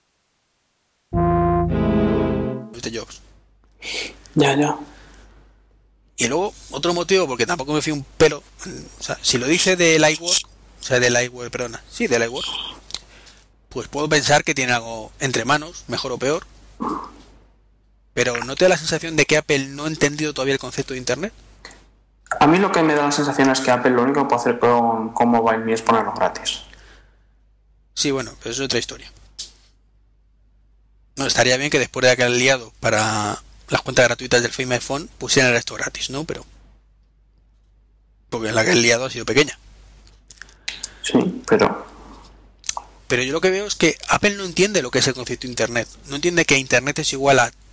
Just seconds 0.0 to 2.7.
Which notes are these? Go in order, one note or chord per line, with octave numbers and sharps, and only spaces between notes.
A1 E2 E3 F4
C3 G#3 A3 E4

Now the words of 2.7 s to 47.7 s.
es de Jobs. Ya, ya. Y luego, otro motivo, porque tampoco me fío un pelo, o sea, si lo dice del iWork, o sea, del iWork, perdona, sí, del iWork, pues puedo pensar que tiene algo entre manos, mejor o peor, pero ¿no te da la sensación de que Apple no ha entendido todavía el concepto de Internet? A mí lo que me da la sensación es que Apple lo único que puede hacer con, con MobileMe es ponerlo gratis. Sí, bueno, pero eso es otra historia. No, estaría bien que después de aquel liado para las cuentas gratuitas del Fame iPhone pusieran esto gratis, ¿no? Pero... Porque la que el liado ha sido pequeña. Sí, pero. Pero yo lo que veo es que Apple no entiende lo que es el concepto de Internet. No entiende que Internet es igual a